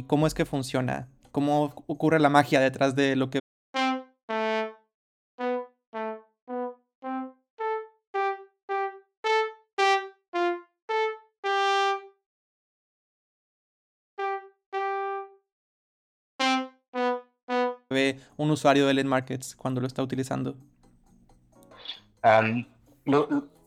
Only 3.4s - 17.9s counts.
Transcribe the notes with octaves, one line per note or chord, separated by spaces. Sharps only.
C4
A3
B3
A3
B3
C4
A4
G4
G4
A4
G4
F4
A4
G4
G4
G4
C4
B3
B3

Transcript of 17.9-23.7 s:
ve un usuario de Len Markets cuando lo está utilizando? lo,